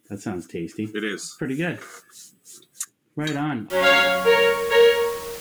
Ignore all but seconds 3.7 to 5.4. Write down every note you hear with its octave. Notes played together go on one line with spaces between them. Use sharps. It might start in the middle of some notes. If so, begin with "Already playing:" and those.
Already playing: F#3 C#4
C#5 F5
A#4 C#5
A#4 C#5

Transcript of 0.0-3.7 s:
That sounds tasty. It is. Pretty good. Right on.